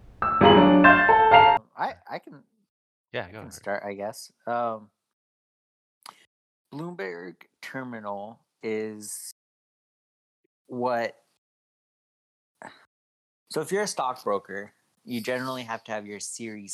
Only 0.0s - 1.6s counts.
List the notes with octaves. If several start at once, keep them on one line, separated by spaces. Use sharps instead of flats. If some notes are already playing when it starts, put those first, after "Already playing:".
E6
E2 G3 F4 G#4 A#5 F#7
F#3 D4
F5 C6 G6 A6 E7
A4
F5 A5 A#5 C7 F7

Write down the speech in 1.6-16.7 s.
Um, I I can yeah, I go. can for start, I guess. Um, Bloomberg Terminal is what. So if you're a stockbroker, you generally have to have your Series